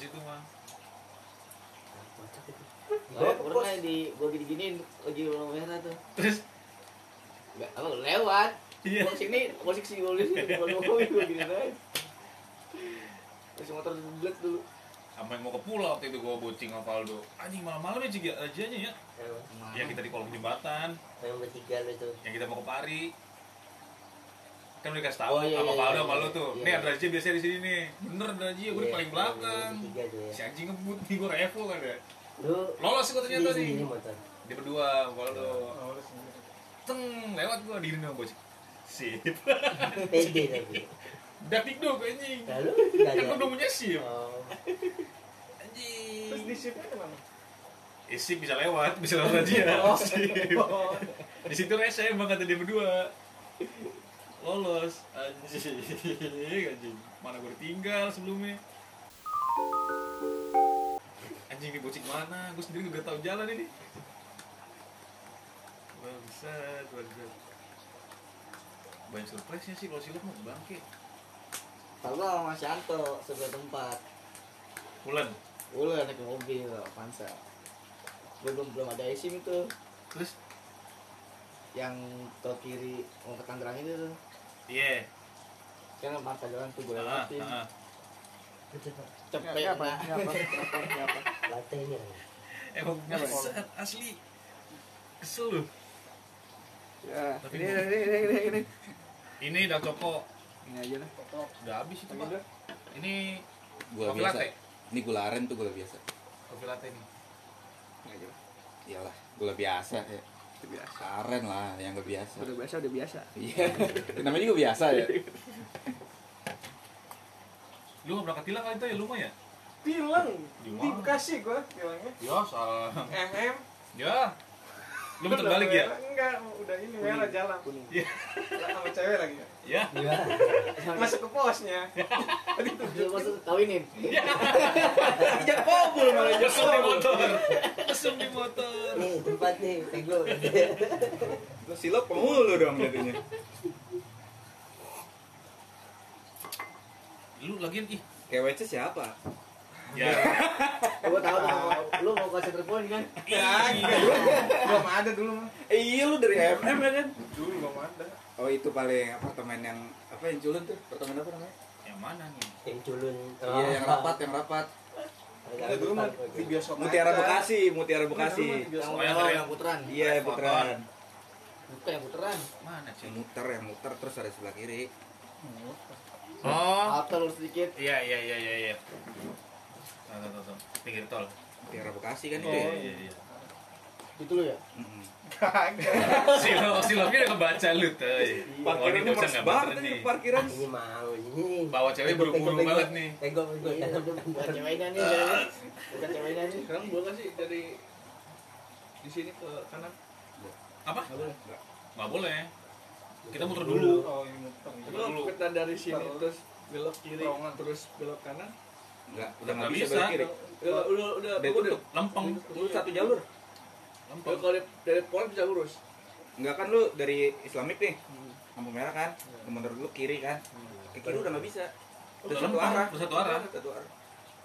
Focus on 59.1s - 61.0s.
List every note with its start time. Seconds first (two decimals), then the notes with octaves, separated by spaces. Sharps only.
59.26 D#6
59.33 D6
59.42 C6
59.49 A#5
59.56 D4 F#4 A4 C5 A5
59.73 D#6
59.89 D4 F#4 A4 C5 F#6
60.21 D4 F#4 A4 C5
60.54 D4 F#4 A4 C5 G5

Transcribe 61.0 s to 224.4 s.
Anjing ini bocing mana? Gue sendiri gak tahu jalan ini. Bangsat bangsat. Banyak surprise nya sih kalau silap mau bangke Kalau gue sama Mas Yanto sebuah tempat. Bulan Udah naik mobil Avanza belum belum ada SIM itu. Terus? Yang tol kiri mau ke Tangerang itu tuh. Iya. Kan mata jalan tuh gue ah lewatin. ah cepet Ini apa? apa? Apa? kan emang asli. Kesel lu. Ya, Tapi ini, gua- ini, ini, ini, ini. ini udah coko Ini aja lah. udah habis itu pak ini Gula kopi biasa. latte Ini gula aren tuh gula biasa. kopi latte nih Ini aja lah. Iyalah, gula biasa ya. Itu biasa. Aren lah yang gak biasa. Udah biasa, udah biasa. Iya. Namanya juga biasa ya. lu gak berangkat tilang kali itu ya lu mah ya Tilang. Di Di mana? Bekasi gua tilangnya. ya salah MM. ya lu betul Udah balik ya. Enggak, udah ini merah jalan. kuning Iya. Sama cewek lagi. ya iya Masuk ke posnya. Tadi tuh. Masuk kawinin ya kabul malah mesum di motor mesum di motor nih tempat nih pego Lu silap pemulu dong jadinya. lu lagian ih KWC siapa? ya gue tahu lu mau kasih telepon kan Ya, enggak. Belum ada dulu mah. Eh, iya lu dari MM ya kan? Dulu belum ada. Oh itu paling apartemen yang apa yang culun tuh? Apartemen apa namanya? yang mana nih yang culun Iya yang rapat, yang rapat. Enggak, dulu mah di bioskop Mutiara. Bekasi, Mutiara Bekasi. Oh, yang Oh, yang puteran. Iya, puteran. Bukan yang puteran. Mana sih? Yang muter, yang muter terus ada sebelah kiri. Oh. Lurus sedikit. Iya iya iya iya iya. Tuh, tuh, tuh. Pinggir tol. Mutiara Bekasi kan Iya itu. ya? iya iya. Itu lu ya? Mm-mm. Silok siloknya udah kebaca lu tuh. Oh, Parkirannya ini nggak banget nih parkiran. ini mau ini Bawa cewek buru-buru banget nih. pegel pegel dalam Bukan ceweknya nih, jadinya. bukan ceweknya nih. Sekarang boleh nggak sih dari di sini ke kanan? Apa? Nggak boleh. Nggak boleh. Kita muter dulu. Oh, ini muter. Muter Lu dulu. kita dari sini Terus. belok kiri, terus belok kanan. Enggak, udah Nggak nggak bisa bisa. belok kiri. Udah udah udah Udah udah. Lempeng. Lu satu jalur. Lempeng. Kalau dari dari pol bisa lurus. Enggak kan lu dari Islamik nih. Lampu merah kan. Lu mundur dulu kiri kan. Ke kiri udah nggak bisa. Udah Udah satu lempeng, arah. udah satu arah. Satu arah.